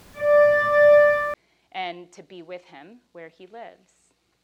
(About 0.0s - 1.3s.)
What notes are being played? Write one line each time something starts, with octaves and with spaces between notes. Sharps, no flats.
D5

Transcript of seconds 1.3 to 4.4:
and to be with him where he lives.